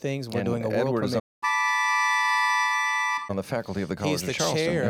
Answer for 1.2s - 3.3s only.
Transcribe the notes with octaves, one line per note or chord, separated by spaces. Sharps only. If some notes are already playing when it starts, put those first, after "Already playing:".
A5 B5 D6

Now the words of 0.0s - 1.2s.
things. We're And doing a world Edward is premiere.